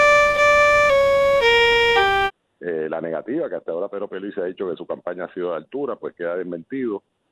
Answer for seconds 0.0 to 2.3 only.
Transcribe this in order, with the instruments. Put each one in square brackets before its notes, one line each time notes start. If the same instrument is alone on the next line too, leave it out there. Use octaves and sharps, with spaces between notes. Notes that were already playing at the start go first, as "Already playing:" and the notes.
Already playing: [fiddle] D5
D5
C#5
A#4
G4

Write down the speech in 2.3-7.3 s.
Eh, la negativa que hasta ahora Pedro Pierluisi ha dicho que su campaña ha sido de altura, pues queda desmentido.